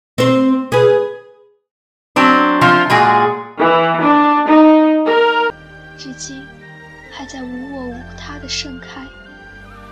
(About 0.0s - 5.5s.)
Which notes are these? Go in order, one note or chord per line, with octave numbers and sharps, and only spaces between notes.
C4 C5
G#4 B4
F#3 C4 D4
C3 F3 F4
A#2 G#3 F#4 G#4
E3
D4
D#4
A#4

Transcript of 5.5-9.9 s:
至今还在无我无他的盛开。